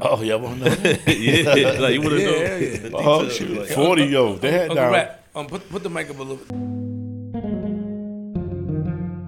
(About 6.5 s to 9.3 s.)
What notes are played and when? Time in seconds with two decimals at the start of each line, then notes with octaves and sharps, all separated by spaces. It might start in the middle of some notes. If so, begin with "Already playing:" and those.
Already playing: G#2 B3
7.34 A#3
7.44 G#3
7.53 F#3
7.63 G#3
8.35 F#2 C#3 F3
8.52 F3
8.69 D#3
8.85 F3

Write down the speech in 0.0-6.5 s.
Oh, yeah, well, no. yeah, like you would have Yeah, known. yeah, yeah. oh, shoot. 40, yo. They had Uncle down. Rat, um, put, put the mic up a little bit.